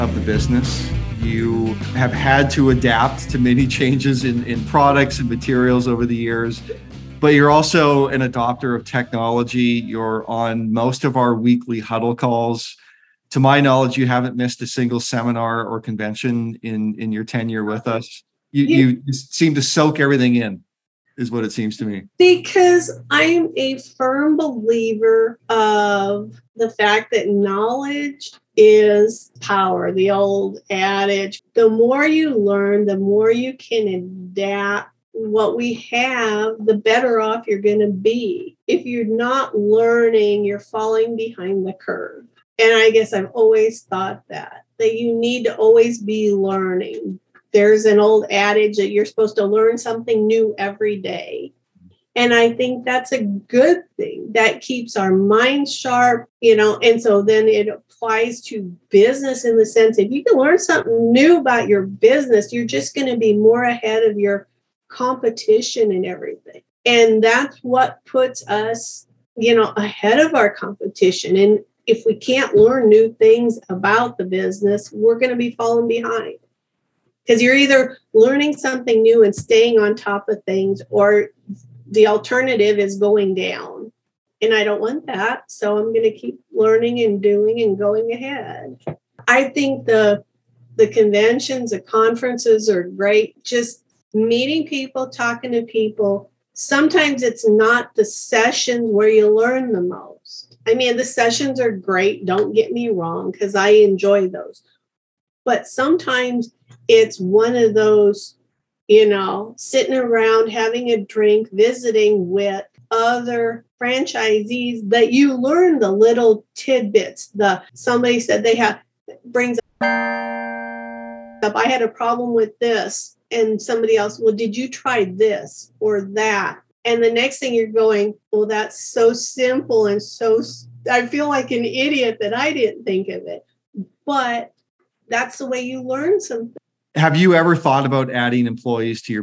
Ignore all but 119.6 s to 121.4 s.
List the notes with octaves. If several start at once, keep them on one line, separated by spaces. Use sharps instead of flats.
A#3 D5 G5 A#5 G6 C7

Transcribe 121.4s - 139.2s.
up, I had a problem with this. And somebody else, well, did you try this or that? And the next thing you're going, well, that's so simple and so, I feel like an idiot that I didn't think of it. But that's the way you learn something. Have you ever thought about adding employees to your